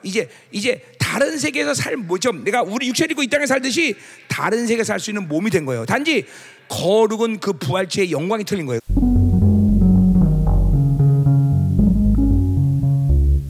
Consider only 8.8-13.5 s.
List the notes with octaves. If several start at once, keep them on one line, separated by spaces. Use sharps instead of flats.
F#1
C#4
B3
F#2
F#3
F#2 G#3
F#1
F#3
F#1
F#3
F#1 D#3
F#1
C#3
C#3
C#3
F#2
G#1 G#3
F#3
G#3
G#1
C#4
F#2
C#3
C#3
C#2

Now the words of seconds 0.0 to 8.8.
이제 이제 다른 세계에서 살 뭐좀 내가 우리 육체를 입고 이 땅에 살듯이 다른 세계에 살 수 있는 몸이 된 거예요. 단지 거룩은 그 부활체의 영광이 틀린 거예요.